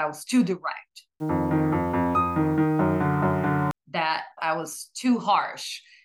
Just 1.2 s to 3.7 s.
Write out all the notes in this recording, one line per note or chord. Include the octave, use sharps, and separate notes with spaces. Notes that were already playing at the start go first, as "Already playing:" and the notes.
Already playing: D#3
F2
D#3
F2
F2
F2 D#6
D#3
D#3
F#2
D3
F#2
D3